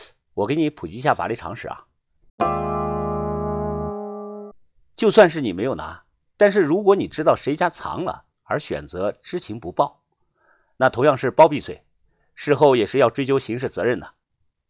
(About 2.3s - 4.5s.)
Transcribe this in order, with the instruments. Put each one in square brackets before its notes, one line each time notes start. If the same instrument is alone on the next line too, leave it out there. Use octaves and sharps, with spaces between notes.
[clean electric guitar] D#2 F4 [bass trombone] G#3 [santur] D5 E5 G5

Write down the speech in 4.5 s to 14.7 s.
就算是你没有拿。但是如果你知道谁家藏了而选择知情不报，那同样是包庇罪，事后也是要追究刑事责任的。